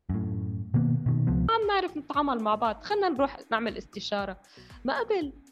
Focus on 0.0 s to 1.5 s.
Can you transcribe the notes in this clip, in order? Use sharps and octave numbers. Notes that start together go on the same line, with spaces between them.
F#2 A2
B2 D#3 A#3 B3
B2 D#3
C#2 C3 F3 B3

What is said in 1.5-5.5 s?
عم نعرف نتعامل مع بعض. خلينا نروح نعمل ما قبل